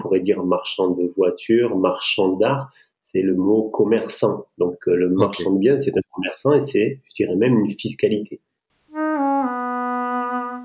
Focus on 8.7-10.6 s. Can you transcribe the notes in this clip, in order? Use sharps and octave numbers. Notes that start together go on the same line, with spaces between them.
D#4
C#4
B3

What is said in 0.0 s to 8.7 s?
pourrait dire marchand de voitures, marchand d'art, c'est le mot commerçant. Donc, euh, le marchand de biens, c'est un commerçant et c'est, je dirais même, une fiscalité.